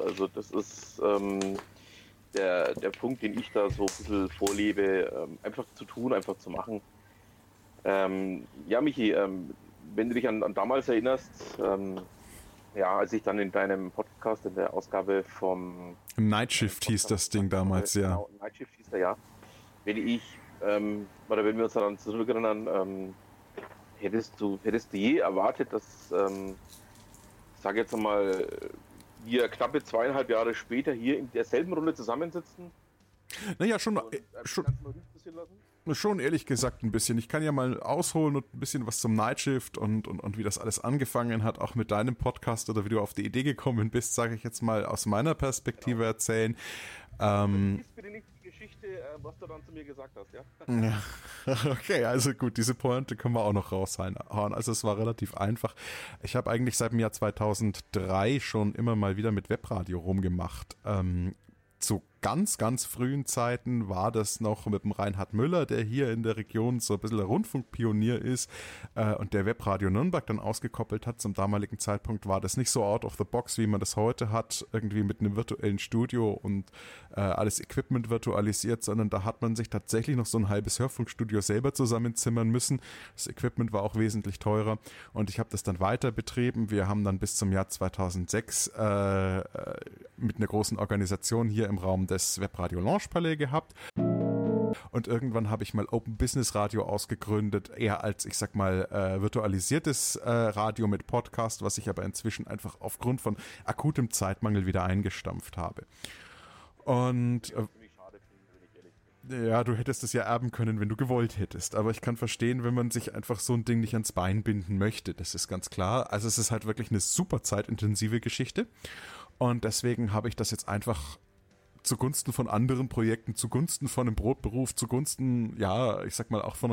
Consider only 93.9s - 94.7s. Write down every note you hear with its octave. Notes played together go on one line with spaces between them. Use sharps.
A#2 F3 G#3 C#4 F4 E5
A#4
A3 A4